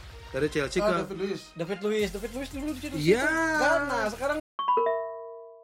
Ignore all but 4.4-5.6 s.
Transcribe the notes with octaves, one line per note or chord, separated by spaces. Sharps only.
C#6
B5
A#4
E5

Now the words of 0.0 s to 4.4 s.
dari Chelsea Ah, ke David Luiz. David Luiz, David Luiz dulu di Chelsea. Iya. Ghana, sekarang